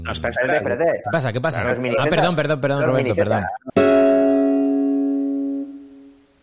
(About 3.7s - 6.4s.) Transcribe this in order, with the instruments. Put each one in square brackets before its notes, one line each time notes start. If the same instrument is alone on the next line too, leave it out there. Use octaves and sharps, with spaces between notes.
[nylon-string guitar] C#4 F#4 G#4 E5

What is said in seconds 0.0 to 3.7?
No, espera. ¿Qué pasa? ¿Qué pasa? Ah, perdón, perdón, perdón, Roberto, perdón.